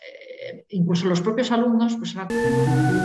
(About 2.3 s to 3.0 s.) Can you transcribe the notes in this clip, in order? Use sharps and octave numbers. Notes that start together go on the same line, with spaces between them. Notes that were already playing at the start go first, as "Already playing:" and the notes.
Already playing: A#3 A5
C3
D#3 F#5
F#3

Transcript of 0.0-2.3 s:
incluso los propios alumnos, pues era